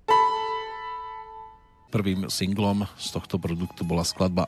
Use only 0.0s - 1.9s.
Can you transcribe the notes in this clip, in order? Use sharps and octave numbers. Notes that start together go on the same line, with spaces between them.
A4 B5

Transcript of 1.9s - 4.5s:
prvým singlom z tohto produktu bola skladba